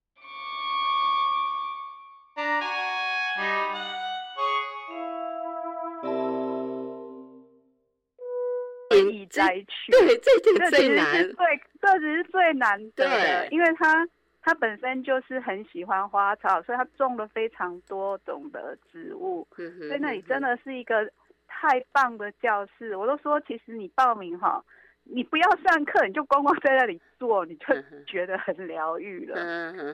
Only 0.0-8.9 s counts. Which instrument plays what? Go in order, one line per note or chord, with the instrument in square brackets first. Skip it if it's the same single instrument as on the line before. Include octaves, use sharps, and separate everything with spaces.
[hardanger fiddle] C#6 D6
[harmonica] D4 A#5
F#4 G#5
G3 D#4
F#5
G#4 C#5
[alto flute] E4 [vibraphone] E5 F5
[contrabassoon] C3 [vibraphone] C4 A#4 [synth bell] D5 E5 A5
[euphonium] B4